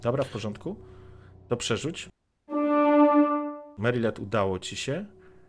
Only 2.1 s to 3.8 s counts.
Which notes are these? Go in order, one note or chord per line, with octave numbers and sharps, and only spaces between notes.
D4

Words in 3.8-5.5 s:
Marylet udało ci się.